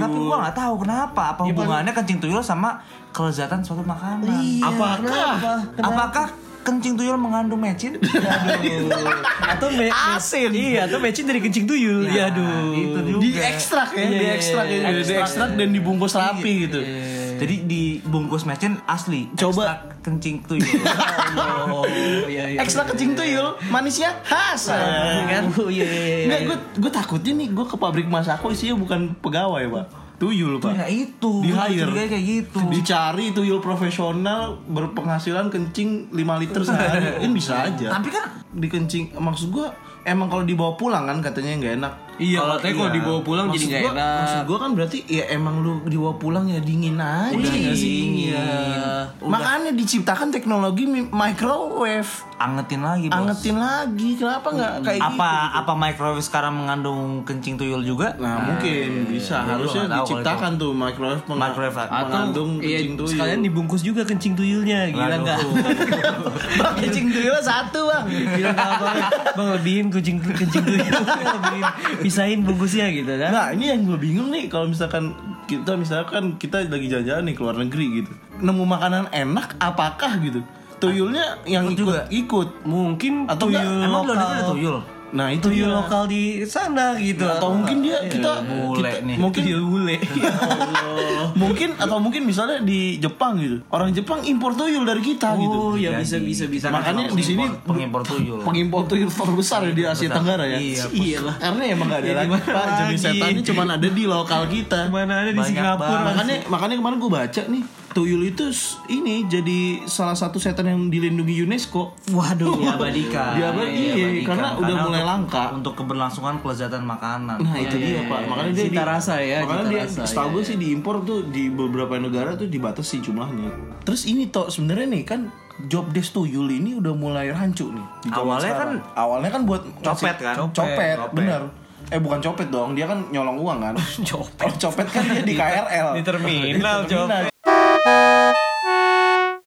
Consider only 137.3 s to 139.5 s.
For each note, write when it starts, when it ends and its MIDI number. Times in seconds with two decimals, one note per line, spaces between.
137.46 137.76 64
137.46 137.76 66
137.46 137.76 67
137.46 138.58 75
137.86 138.30 59
137.86 138.30 80
138.34 139.15 81
138.65 139.35 66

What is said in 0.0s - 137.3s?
Tapi gua nggak tahu kenapa. Apa hubungannya kencing tuyul sama kelezatan suatu makanan? Apakah? Apakah kencing tuyul mengandung mecin? atau me Asin. Iya, atau mecin dari kencing tuyul. Ya, Ya, aduh. itu juga. Di ekstrak ya, Iya, di iya, ekstrak iya, ya, iya. di ekstrak dan dibungkus rapi gitu. Jadi dibungkus mecin asli. Coba. Ekstrak kencing tuyul. Oh, iya, iya. Ekstrak kencing tuyul, manisnya khas. kan? Oh, iya, iya, iya. Enggak, gue gue takutnya nih gue ke pabrik masako isinya bukan pegawai, Pak. Tuyul, Pak. Ya itu. Di hire. Kayak gitu. Dicari tuyul profesional berpenghasilan kencing 5 liter sehari. Ini bisa aja. Tapi kan dikencing maksud gua emang kalau dibawa pulang kan katanya nggak enak Iya, katanya kalau dibawa pulang jadi Maksud nggak gua- enak. maksud gua kan berarti ya emang lu dibawa pulang ya dingin aja Udah nggak sih dingin. Iya. makanya diciptakan teknologi mi- microwave angetin lagi, Bos. angetin lagi kenapa nggak kayak apa gitu apa microwave sekarang mengandung kencing tuyul juga? nah, mungkin bisa Gua harusnya kalau diciptakan tuh microwave peng- Microwave. mengandung iya, kencing tuyul sekalian dibungkus juga kencing tuyulnya, gila enggak? bang kencing tuyul satu bang Gila enggak apa? Bang lebihin kencing kencing tuyul, lebihin pisahin bungkusnya gitu kan. Nah ini yang gue bingung nih kalau misalkan kita misalkan kita lagi jalan-jalan nih ke luar negeri gitu nemu makanan enak apakah gitu tuyulnya yang ikut juga. ikut Mungkin Atau tuyul enggak, Emang lokal. ada tuyul? Nah itu tuyul dia. lokal di sana gitu. atau mungkin dia kita bule kita- nih. mungkin tuyul bule. mungkin atau mungkin misalnya di Jepang gitu orang Jepang impor tuyul dari kita gitu Oh, ya Jadi, bisa bisa bisa. Makanya di sini pengimpor tuyul. pengimpor tuyul terbesar ya di Asia Tenggara ya Iya, Iyalah. karena emang gak ada Ya, lagi pak jenis setannya cuma ada di lokal kita Mana ada di Banyak Singapura. banget. makanya makanya kemarin gue baca nih tuyul itu ini jadi salah satu setan yang dilindungi UNESCO Waduh, diabadikan. Diabadi- iya, Diabadikan. karena udah mulai untuk- langka. untuk keberlangsungan kelezatan makanan. nah itu iya, dia iya, pak iya. makanya dia Cita di- rasa ya, makanya cita dia rasa, setahu iya, gue sih diimpor tuh di beberapa negara tuh dibatasi jumlahnya terus ini toh sebenarnya nih kan job desk tuyul ini udah mulai rancu nih Awalnya sekarang. awalnya kan buat Copet ngasih- kan? copet, Copet. bener eh bukan copet dong dia kan nyolong uang kan Copet. kalau copet kan dia di KRL Di terminal, Di terminal, copet.